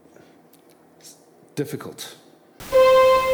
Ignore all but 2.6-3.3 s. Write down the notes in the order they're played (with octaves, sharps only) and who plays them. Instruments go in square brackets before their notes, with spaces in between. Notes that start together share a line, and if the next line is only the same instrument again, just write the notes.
[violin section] C5